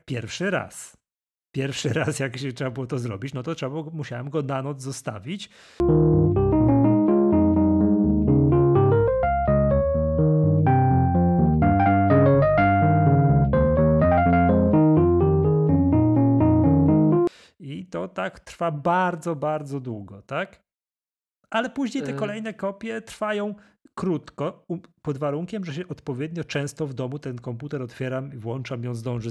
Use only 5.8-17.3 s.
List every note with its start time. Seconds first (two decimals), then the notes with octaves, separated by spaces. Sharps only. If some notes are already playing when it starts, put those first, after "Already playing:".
Already playing: C#2 F4
5.89 D#3
6.13 G2
6.36 C2 G4
6.52 D#4
6.60 A#2
6.68 C#4
6.84 G#3 D#4
7.08 G#3 F4
7.32 F2 D#4
7.56 G3 D#4
7.81 G#3
8.04 D#2
8.28 C#3 D#4
8.52 C#3 F4
8.75 G#2 G4
8.92 A#4
8.99 A#1
9.08 C5
9.23 C#2 F5
9.47 C#2 D#5
9.71 D#2 C#5
9.95 D#2
10.18 D#3
10.43 G2
10.67 C3 G5
10.91 F2
11.15 F3
11.39 D#2
11.62 G2 F5
11.80 G5
11.86 G2 F5
12.10 C#3 D#5
12.26 C#5
12.34 G1
12.42 D#5
12.58 G2 F5
12.82 D#3
13.06 C#3
13.29 C#2
13.53 D#2 C5
13.77 D#2 C#5
14.01 F2 D#5
14.11 G5
14.18 F5
14.25 F2
14.33 F5
14.49 G#3 C5
14.73 D#3 D#4
14.97 F2 F4
15.21 D#3 G4
15.45 D#3 G#4
15.69 F2 C#4
15.92 A#2 D#4
16.16 A#2 C#4
16.40 F2 D#4
16.64 D#3 C#4
16.88 G#3 D#4
17.12 F4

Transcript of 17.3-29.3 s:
i to tak trwa bardzo, bardzo długo, tak? Ale później te y. kolejne kopie trwają krótko, pod warunkiem, że się odpowiednio często w domu ten komputer otwieram i włączam on zdąży